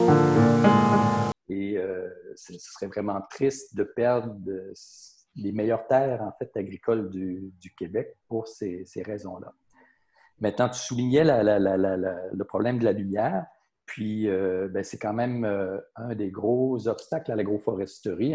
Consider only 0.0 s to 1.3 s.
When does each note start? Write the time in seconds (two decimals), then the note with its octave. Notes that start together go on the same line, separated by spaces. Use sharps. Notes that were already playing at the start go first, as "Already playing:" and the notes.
Already playing: F3 A#3
0.08 D3
0.36 A#2
0.64 G#3
0.92 G#3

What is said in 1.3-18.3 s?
Et ce serait vraiment triste de perdre les meilleures terres en fait agricoles du, Québec pour ces, raisons-là. Maintenant, tu soulignais le problème de la lumière, puis euh, ben, c'est quand même euh, un des gros obstacles à l'agroforesterie.